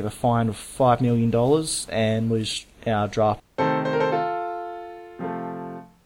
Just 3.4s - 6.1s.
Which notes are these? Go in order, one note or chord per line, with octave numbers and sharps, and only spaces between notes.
C3 D#3 A3 A4 C5
C5
A#4
A4 C5
F4 A4
C3 F3 A3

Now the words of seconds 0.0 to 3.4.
a fine of five million dollars and lose our draft